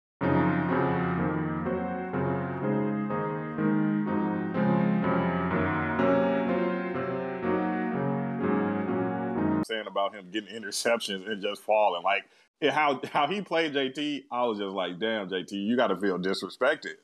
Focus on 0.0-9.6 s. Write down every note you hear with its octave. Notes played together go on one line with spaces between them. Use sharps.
F#2 C#3 F3 C4 D#4
F2 C#3 F3 C4 F#4
F2 D#3 A#3
F#3 C4 F#4 C5
F#2 C#3 F#3 C4 F4
C#3 G#3 D#4 G#4 C5
D#3 A#3 D#4 G#4 C5
D#3 G#3 D#4 A#4
G#2 F3 C4 D#4 F#4
C#3 F3 G#3 C4
F2 C3 F#3 C#4
F#2 D#3 F#3 A#3
C3 F#3 A#3 C#4
F#3 C4 F4 C5
C3 F#3 C4
F#3 A#3 D#4 F#4
C#3 F#3 A#3
G#2 F#3 C#4 G#4
A#2 F#3 A#3 C#4 F#4
F#2 D#3 G#3 C4 D#4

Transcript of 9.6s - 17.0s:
saying about him getting interceptions and just falling. Like it- how how he played JT, I was just like, damn, JT, you got to feel disrespected.